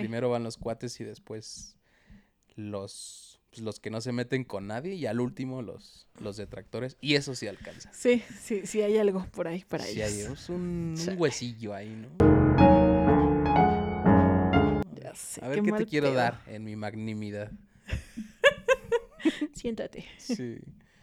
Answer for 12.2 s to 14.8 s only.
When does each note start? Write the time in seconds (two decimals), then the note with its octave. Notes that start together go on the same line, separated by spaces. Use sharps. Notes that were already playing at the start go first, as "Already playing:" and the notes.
Already playing: F1 D#2 D#3 G#3
12.57 D#2 D#3 F#3 G#5
13.07 D2 D3 F3
13.46 G#5
13.56 F2 F3 G#3 F#5
14.04 G#1 F#2 F3 G#3
14.53 D2 D3 G#3 F5